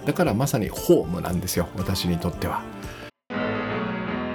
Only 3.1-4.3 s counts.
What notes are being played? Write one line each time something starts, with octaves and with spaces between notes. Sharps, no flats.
A1 G#2 G#3 B3 B4
A4
G#4
B1 B2 F#3 A3 G#4
E2 B2 G#3